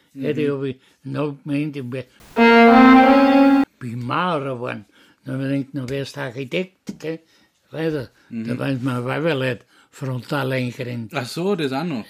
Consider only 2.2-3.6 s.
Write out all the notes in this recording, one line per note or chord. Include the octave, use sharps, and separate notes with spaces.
A#3
C4
C#4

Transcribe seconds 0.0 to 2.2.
Hätte habe ich noch gemeint, ich bin